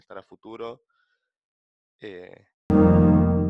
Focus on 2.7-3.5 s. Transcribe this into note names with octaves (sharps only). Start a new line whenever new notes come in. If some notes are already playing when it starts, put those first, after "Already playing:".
Already playing: F1 F2 D#3 G3 A#3